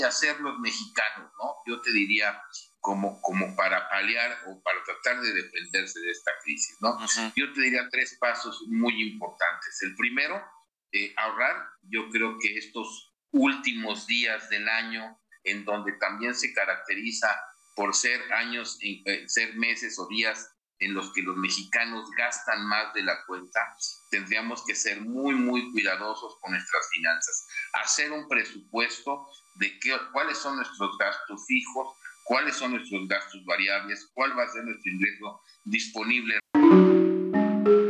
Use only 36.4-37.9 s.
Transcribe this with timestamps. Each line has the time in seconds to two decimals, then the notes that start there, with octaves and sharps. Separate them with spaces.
36.55 D4
36.63 E4
36.71 F#3 C#4 F#4
37.33 G#3 C#4
37.66 G#4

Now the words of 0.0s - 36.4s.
hacer los mexicanos? ¿no? Yo te diría como, como para paliar o para tratar de defenderse de esta crisis. ¿no? Yo te diría tres pasos muy importantes. El primero, eh, ahorrar. Yo creo que estos últimos días del año, en donde también se caracteriza por ser años, eh, ser meses o días en los que los mexicanos gastan más de la cuenta, tendríamos que ser muy, muy cuidadosos con nuestras finanzas. Hacer un presupuesto de qué, cuáles son nuestros gastos fijos, cuáles son nuestros gastos variables, cuál va a ser nuestro ingreso disponible